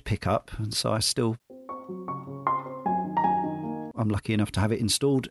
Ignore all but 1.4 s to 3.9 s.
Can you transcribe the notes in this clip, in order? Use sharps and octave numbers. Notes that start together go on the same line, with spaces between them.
C4
C4 C#6
F#3
C#3 C#6
C#3
C4 C6
C4
F#2 G#5
D#3
A#5
F#2 G#5
D#3
A#3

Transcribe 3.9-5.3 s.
I'm lucky enough to have it installed.